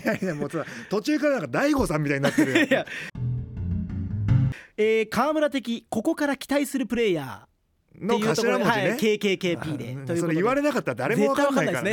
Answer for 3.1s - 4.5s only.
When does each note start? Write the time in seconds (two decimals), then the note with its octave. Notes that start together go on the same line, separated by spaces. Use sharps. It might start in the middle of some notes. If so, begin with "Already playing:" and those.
3.15 E1
3.38 D3
3.57 F2
3.71 G#3
3.89 F#2
4.10 G#2
4.28 C3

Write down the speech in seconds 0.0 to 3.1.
何？もうさ途中からなんか大悟さんみたいになってる いや、